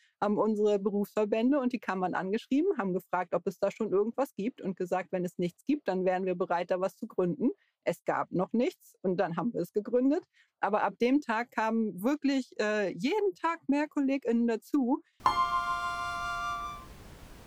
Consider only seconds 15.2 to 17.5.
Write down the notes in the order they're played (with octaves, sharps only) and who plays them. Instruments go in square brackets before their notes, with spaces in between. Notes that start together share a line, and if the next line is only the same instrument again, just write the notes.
[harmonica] F5 D6 [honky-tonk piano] C6